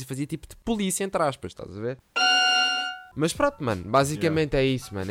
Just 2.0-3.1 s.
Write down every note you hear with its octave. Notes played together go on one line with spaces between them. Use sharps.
F#5 F6